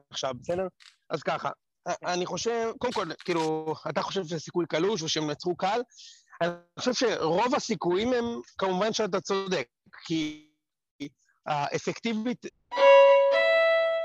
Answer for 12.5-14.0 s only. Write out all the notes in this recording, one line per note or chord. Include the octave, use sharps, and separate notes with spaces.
C#5 B5
E5